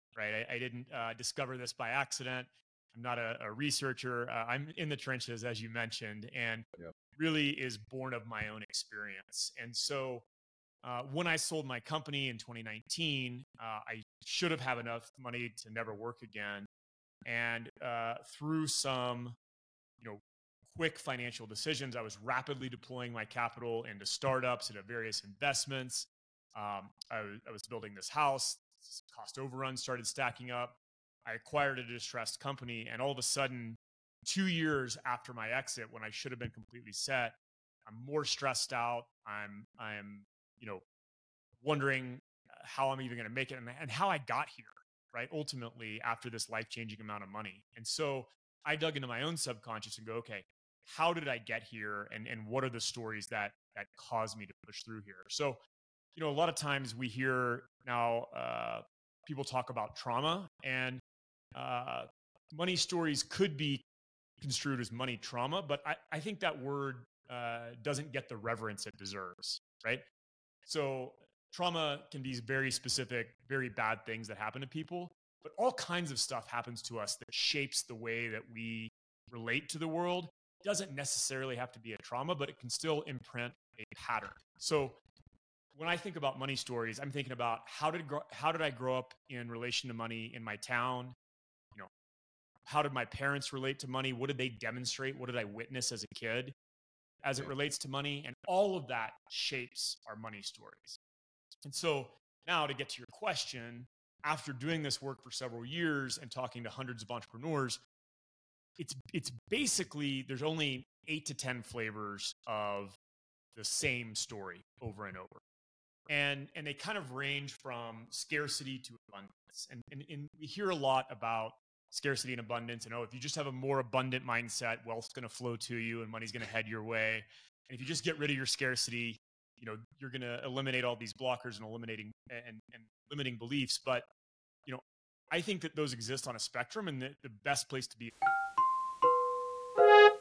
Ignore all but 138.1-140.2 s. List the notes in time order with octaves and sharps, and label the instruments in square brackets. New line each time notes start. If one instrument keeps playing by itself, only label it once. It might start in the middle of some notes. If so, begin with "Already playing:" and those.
[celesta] G5 F6
C6
B4 C6
[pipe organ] G#4 [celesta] B4 C5 F5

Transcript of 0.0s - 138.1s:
right? I, I didn't uh, discover this by accident. I'm not a, a researcher. Uh, I'm in the trenches, as you mentioned, and yep. really is born of my own experience. And so, uh, when I sold my company in 2019, uh, I should have had enough money to never work again. And uh, through some, you know, quick financial decisions, I was rapidly deploying my capital into startups and various investments. Um, I, I was building this house. Cost overruns started stacking up. I acquired a distressed company, and all of a sudden, two years after my exit, when I should have been completely set, I'm more stressed out. I'm I'm you know wondering uh, how I'm even going to make it and, and how I got here. Right, ultimately, after this life changing amount of money, and so I dug into my own subconscious and go, okay, how did I get here, and and what are the stories that that caused me to push through here? So, you know, a lot of times we hear now uh, people talk about trauma, and uh, money stories could be construed as money trauma, but I, I think that word uh, doesn't get the reverence it deserves, right? So trauma can be very specific, very bad things that happen to people, but all kinds of stuff happens to us that shapes the way that we relate to the world. It doesn't necessarily have to be a trauma, but it can still imprint a pattern. So when I think about money stories, I'm thinking about how did how did I grow up in relation to money in my town? How did my parents relate to money? What did they demonstrate? What did I witness as a kid as it relates to money? And all of that shapes our money stories. And so now to get to your question, after doing this work for several years and talking to hundreds of entrepreneurs, it's it's basically there's only 8 to 10 flavors of the same story over and over and and they kind of range from scarcity to abundance and, and, and we hear a lot about scarcity and abundance. And oh if you just have a more abundant mindset wealth's going to flow to you and money's going to head your way. And if you just get rid of your scarcity you know you're going to eliminate all these blockers and eliminating and, and limiting beliefs. But you know i think that those exist on a spectrum and the, the best place to be